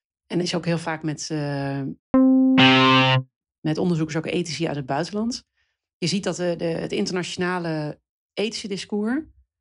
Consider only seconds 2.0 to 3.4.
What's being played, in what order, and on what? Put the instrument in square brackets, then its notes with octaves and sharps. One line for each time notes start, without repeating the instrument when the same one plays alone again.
[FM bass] C4
[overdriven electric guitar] C3